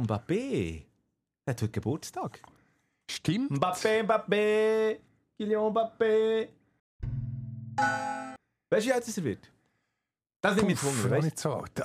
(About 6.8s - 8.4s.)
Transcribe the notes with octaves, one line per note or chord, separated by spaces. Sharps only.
A2 C3
A3 C4 G#5 F#6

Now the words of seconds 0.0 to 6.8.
Mbappé hat heute Geburtstag? Stimmt. Mbappé, Mbappé, Kylian Mbappé.